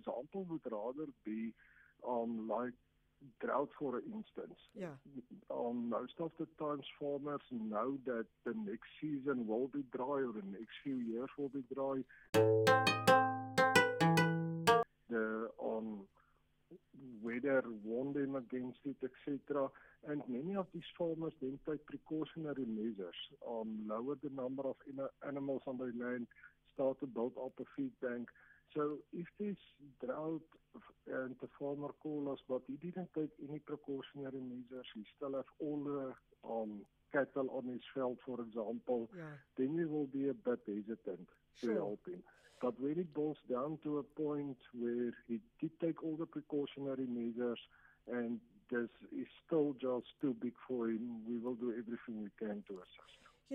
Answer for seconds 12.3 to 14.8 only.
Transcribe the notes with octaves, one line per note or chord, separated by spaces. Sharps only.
A2
C4
D#5
C4
C4
B4
E3
B4
A#3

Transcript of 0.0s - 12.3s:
example would rather be um, like drought, for instance Yeah. um, most of the times farmers know that the next season will be dry or the next few years will be dry.